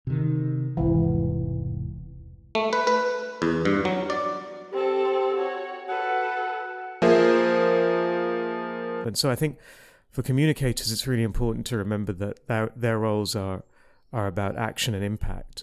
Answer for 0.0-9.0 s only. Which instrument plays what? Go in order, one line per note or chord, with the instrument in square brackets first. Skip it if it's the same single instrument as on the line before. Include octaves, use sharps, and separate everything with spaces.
[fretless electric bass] C3 D#3
[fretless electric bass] E1 C2 G#2 [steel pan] E3
[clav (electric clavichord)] A3
B4
B4
E2
G2
F#3
D5
[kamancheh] C4 A4 [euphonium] G4
[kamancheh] F#4 C#5
[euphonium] F#4 [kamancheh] A4 B4 [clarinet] F#5
[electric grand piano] F3 A#3 G#4 A#4 C5 E5